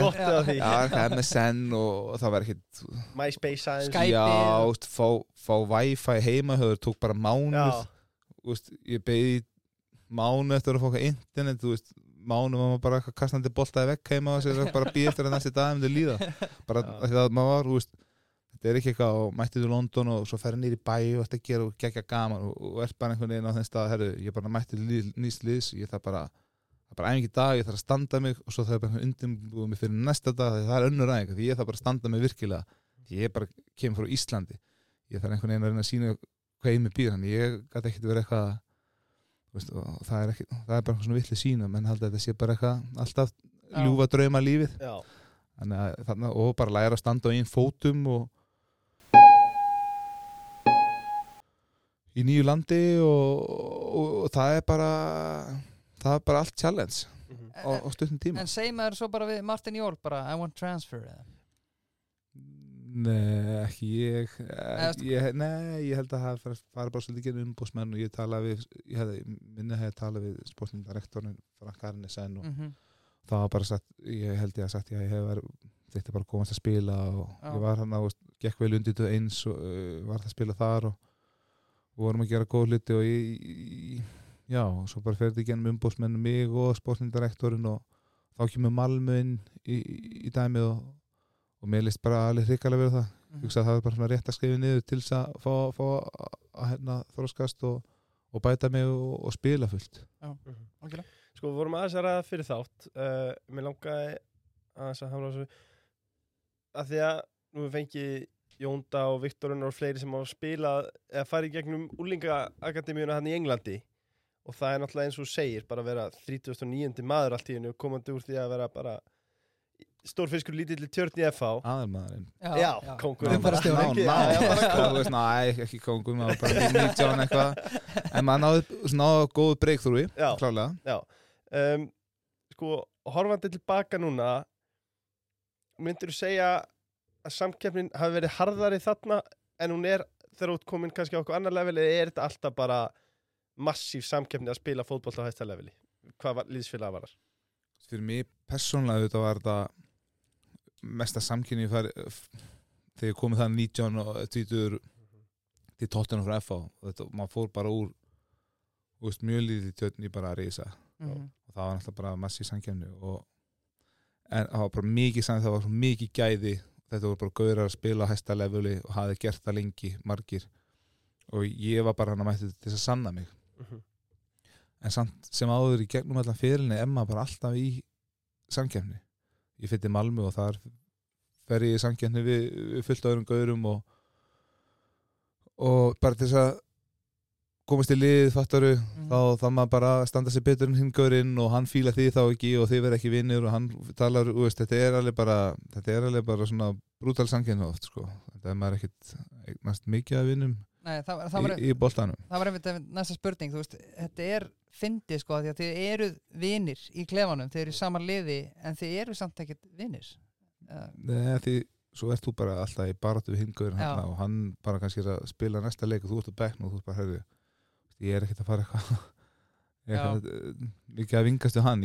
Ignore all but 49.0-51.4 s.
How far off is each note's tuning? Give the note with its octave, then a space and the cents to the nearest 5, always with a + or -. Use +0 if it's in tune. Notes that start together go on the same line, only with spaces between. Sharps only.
G#5 -35
G#5 +0